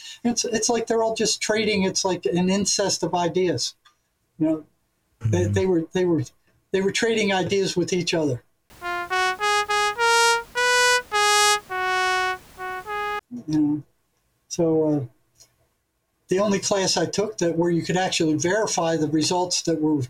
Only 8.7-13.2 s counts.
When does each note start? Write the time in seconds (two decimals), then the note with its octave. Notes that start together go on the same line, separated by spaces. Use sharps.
8.83 F4
9.10 F#4
9.40 G#4
9.69 G#4
9.98 A#4
10.56 B4
11.13 G#4
11.72 F#4
12.59 F#4
12.87 G#4